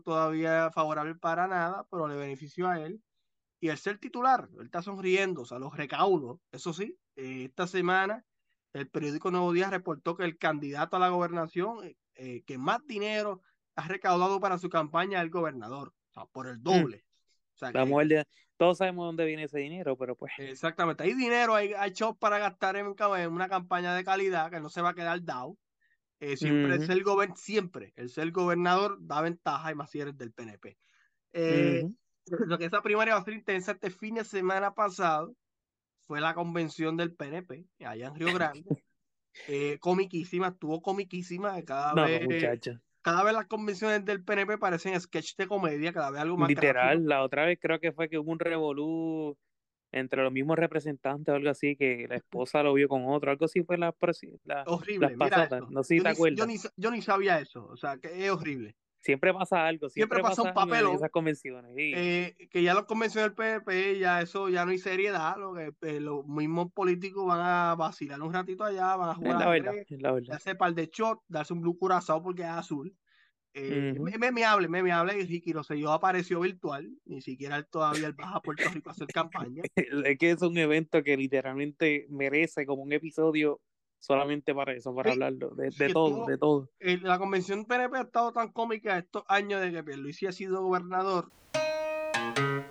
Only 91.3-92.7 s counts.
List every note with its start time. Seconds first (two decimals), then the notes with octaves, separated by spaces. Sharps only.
91.54 D#4
92.14 A#2
92.36 C#3